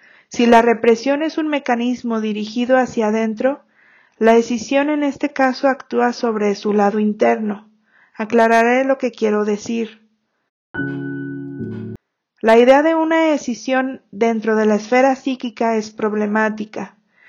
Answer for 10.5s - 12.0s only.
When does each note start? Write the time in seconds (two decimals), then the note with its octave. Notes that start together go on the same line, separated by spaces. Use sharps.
10.74 C#3 F3 F#6
11.59 A2 F#3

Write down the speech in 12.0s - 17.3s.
La idea de una escisión dentro de la esfera psíquica es problemática.